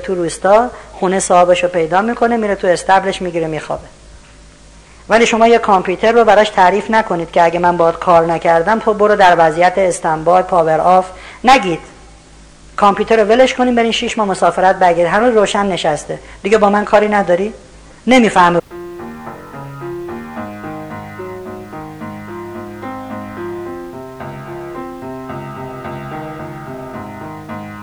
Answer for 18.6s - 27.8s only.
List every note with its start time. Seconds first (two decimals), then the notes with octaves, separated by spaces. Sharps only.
18.71 F3
18.99 D#2
19.27 F1
19.53 C#3
19.81 F3
20.08 D#2
20.36 G#2
20.63 D#3
20.90 G#2
21.18 F#3
21.46 G#2
21.73 D#3
22.00 G#2
22.28 F3
22.55 G#2
22.82 C4
23.10 G#2
23.37 F3
23.65 C4
23.93 C3
24.20 C#2
24.47 F3
24.75 C4
25.02 C3
25.29 C#2
25.56 C3
25.84 C#2
26.11 D#3
26.39 C#2
26.66 C3
26.93 G#2
27.21 D#3
27.49 G#2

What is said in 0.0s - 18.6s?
تو روستا خونه صاحبش رو پیدا می‌کنه میره تو اصطبلش می‌گیره میخوابه. ولی شما یه کامپیوتر رو براش تعریف نکنید که اگه من باهات کار نکردم تو برو در وضعیت standby power off نگید. کامپیوتر رو ولش کنیم برین شیش ماه مسافرت بگیر هنوز روشن نشسته. دیگه با من کاری نداری؟ نمی‌فهمه